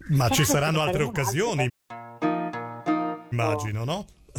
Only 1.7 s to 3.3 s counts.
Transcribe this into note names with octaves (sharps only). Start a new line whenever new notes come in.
A#2
F3 A#3 D#4
A#2
F3 A#3 D#4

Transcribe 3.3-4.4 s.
immagino, no?